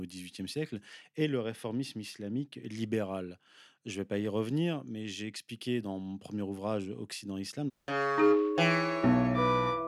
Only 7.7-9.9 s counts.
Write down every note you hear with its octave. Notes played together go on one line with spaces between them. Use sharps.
C#3
D#4 G#4
E3 C#5 G5
B1
B4 D6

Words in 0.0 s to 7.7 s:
au XVIIIe siècle, et le réformisme islamique libéral. Je ne vais pas y revenir, mais j'ai expliqué dans mon premier ouvrage Occident Islam,